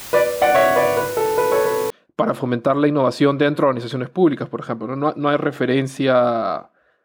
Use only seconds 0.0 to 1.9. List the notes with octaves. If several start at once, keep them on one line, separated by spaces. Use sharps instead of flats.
B4 D5
D5 F#5
C#5 E5
B4 D5
B4
A4
B4
A4 C#5
B4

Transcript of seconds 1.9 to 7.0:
para fomentar la innovación dentro de organizaciones públicas, por ejemplo. No, no hay referencia